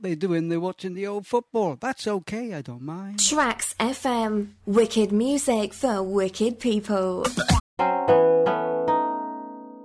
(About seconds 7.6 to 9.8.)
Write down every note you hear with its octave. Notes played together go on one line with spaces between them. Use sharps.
F#3 C4 C#4 C5
E3 B3 C#5
A3 B3 C#4
D#4